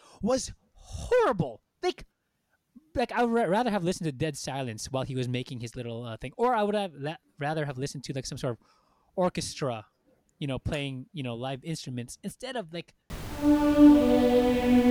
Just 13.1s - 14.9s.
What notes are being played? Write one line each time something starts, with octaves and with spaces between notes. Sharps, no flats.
D4
B3
B3